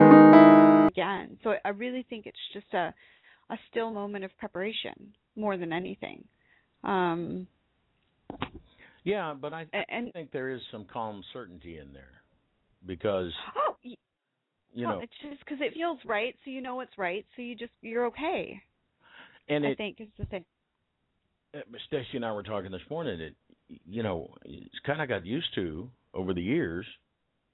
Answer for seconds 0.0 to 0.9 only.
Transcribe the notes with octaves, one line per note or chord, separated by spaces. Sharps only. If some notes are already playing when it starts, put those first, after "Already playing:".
Already playing: D#3 G#3 B3 D#4
D#4
E4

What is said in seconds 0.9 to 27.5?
again so i really think it's just a a still moment of preparation more than anything um Yeah, but I, I and think there is some calm certainty in there because oh you well, know, it's just because it feels right so you know it's right so you just you're okay and i it. think is the thing uh, Stacy and I were talking this morning. It, you know, it's kind of got used to over the years